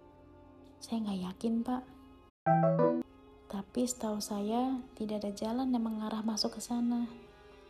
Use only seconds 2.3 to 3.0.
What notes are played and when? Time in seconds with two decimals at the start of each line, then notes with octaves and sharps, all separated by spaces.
2.46 E3 E5 G5
2.63 C#5 E5
2.79 B3 E4 B4 D5